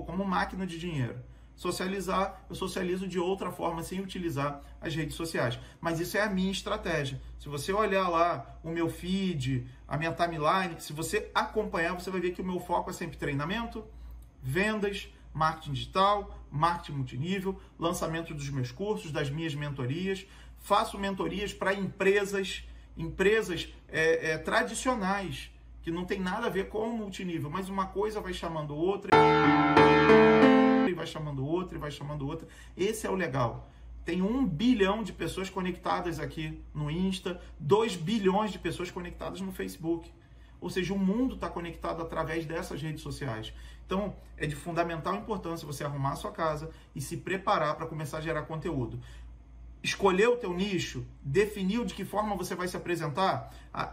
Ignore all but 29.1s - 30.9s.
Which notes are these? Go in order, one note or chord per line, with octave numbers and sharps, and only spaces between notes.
D#2 A4
D3
D#2 A4
A3
C4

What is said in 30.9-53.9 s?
e vai chamando outra e vai chamando outra. Esse é o legal. Tem um bilhão de pessoas conectadas aqui no Insta, dois bilhões de pessoas conectadas no Facebook. Ou seja, o mundo está conectado através dessas redes sociais. Então, é de fundamental importância você arrumar a sua casa e se preparar para começar a gerar conteúdo. Escolher o teu nicho, definiu de que forma você vai se apresentar,